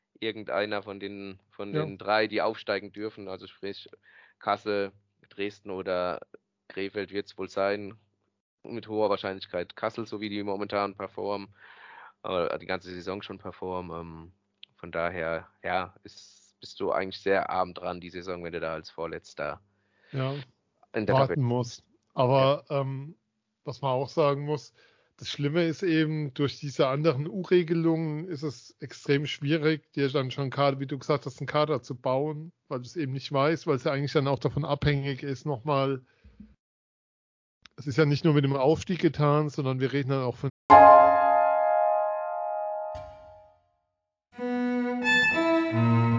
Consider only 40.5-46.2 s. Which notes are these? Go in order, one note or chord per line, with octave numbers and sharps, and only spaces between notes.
D#5 F5 G#5 A5 C6
B3
A5
E4
A#2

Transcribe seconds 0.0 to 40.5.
irgendeiner von den, von ja. den drei, die aufsteigen dürfen, also sprich Kassel, Dresden oder Krefeld wird es wohl sein, mit hoher Wahrscheinlichkeit Kassel, so wie die momentan performen, äh, die ganze Saison schon performen. Ähm, von daher, ja, ist, bist du eigentlich sehr arm dran, die Saison, wenn du da als Vorletzter ja, warten Tabelle. musst. Aber ja. ähm, was man auch sagen muss, das Schlimme ist eben, durch diese anderen U-Regelungen ist es extrem schwierig, dir dann schon Kader, wie du gesagt hast, einen Kader zu bauen, weil du es eben nicht weißt, weil es ja eigentlich dann auch davon abhängig ist, nochmal, es ist ja nicht nur mit dem Aufstieg getan, sondern wir reden dann auch von